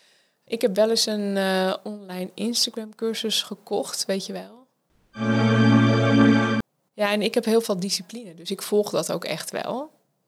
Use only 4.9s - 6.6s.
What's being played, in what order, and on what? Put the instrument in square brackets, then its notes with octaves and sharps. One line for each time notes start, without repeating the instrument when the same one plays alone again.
[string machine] A#2 A3 C#4 D6 G6